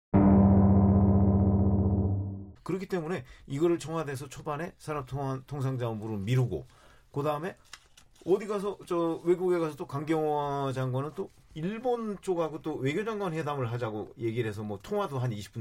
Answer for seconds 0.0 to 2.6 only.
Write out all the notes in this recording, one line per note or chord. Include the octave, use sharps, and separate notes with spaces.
E1 G2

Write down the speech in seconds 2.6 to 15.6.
그렇기 때문에 이거를 청와대에서 초반에 산업통상자원부로 미루고 그 다음에 어디 가서 저 외국에 가서 또 강경화 장관은 또 일본 쪽하고 또 외교장관 회담을 하자고 얘기를 해서 뭐 통화도 한 20분